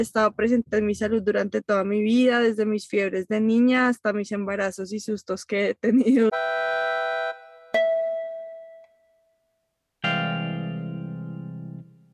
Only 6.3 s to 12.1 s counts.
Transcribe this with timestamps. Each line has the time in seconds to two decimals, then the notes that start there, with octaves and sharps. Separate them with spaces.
6.32 B4 E5 G5
7.74 E5
10.04 C2 E3 G#3 D5 F5 G5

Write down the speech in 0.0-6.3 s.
estado presente en mi salud durante toda mi vida, desde mis fiebres de niña hasta mis embarazos y sustos que he tenido